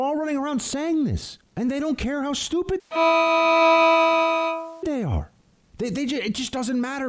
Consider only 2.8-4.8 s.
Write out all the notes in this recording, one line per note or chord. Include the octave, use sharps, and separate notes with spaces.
E4 D#6